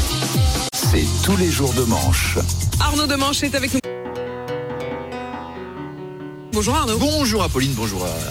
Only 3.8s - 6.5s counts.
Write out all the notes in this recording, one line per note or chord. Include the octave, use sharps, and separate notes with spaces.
B2 F#3
E2
B2
B3
B2 D3
E2
C3
E2
B3
E2
F#3
D3
F#3
D3